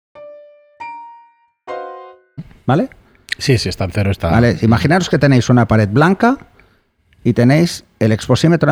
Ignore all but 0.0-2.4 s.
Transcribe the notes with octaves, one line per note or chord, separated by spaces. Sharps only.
D5
A#5 D7
F#4 B4 C5 D#5 F5 C6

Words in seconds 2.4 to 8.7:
¿vale? Sí, si está en cero, está. Vale, imaginaros que tenéis una pared blanca y tenéis el exposímetro